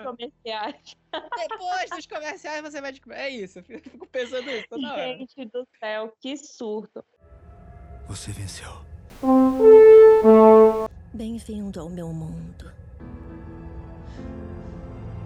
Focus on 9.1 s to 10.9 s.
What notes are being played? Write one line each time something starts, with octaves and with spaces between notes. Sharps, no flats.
C4
A4
A3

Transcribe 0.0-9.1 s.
comerciais. Depois dos comerciais você vai descobrir. É isso, eu fico pensando isso toda hora. Gente do céu, que surto. Você venceu.